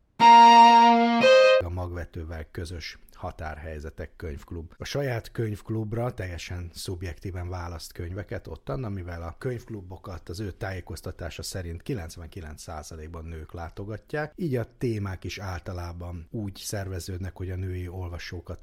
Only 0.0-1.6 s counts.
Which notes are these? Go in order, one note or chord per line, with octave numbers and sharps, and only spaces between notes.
A#3 A#5
C5 D#5